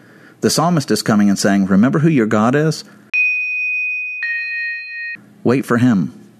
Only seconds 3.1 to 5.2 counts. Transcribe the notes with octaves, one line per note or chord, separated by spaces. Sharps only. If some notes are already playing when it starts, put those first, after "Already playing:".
D#7
A#6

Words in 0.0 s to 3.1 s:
The psalmist is coming and saying, Remember who your God is?